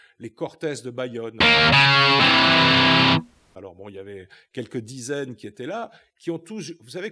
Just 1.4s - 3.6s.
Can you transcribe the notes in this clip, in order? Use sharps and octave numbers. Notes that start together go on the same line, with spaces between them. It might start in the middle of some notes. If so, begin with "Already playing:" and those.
D#2 A#3
C#3
C3 E3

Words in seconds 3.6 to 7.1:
Alors bon, il y avait quelques dizaines qui étaient là, qui ont tous, vous savez,